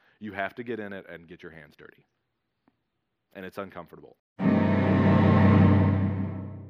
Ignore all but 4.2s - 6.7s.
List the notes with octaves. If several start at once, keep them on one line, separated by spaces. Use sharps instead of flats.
G2 C3 D#3 E3 F#3 A3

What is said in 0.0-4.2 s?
You have to get in it and get your hands dirty. And it's uncomfortable.